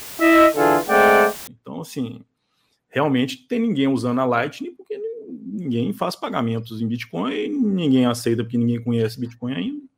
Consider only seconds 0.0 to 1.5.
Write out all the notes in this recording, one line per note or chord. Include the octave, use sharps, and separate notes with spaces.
E4 D#5 E5
D3 E3 F4 G#4 A4
G#3 A3 C4 D5 F#5 G5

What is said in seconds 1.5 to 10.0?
Então, assim, realmente tem ninguém usando a Lightning porque ninguém faz pagamentos em Bitcoin, ninguém aceita porque ninguém conhece Bitcoin ainda.